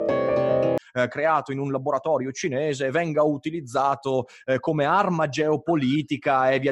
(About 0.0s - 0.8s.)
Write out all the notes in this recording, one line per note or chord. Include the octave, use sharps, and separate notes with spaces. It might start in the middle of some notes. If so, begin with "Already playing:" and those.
Already playing: E3 A3 D5 D#5
C3 C#5
D5
C3
D#5
E3